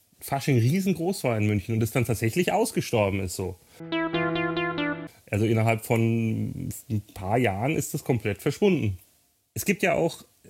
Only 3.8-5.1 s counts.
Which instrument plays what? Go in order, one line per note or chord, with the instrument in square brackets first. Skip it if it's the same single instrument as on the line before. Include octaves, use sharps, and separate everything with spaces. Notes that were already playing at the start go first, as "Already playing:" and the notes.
Already playing: [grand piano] E3
[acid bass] E4
[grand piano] E3 [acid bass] F4
[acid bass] F4
F4
D4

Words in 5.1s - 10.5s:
Also innerhalb von ein paar Jahren ist das komplett verschwunden. Es gibt ja auch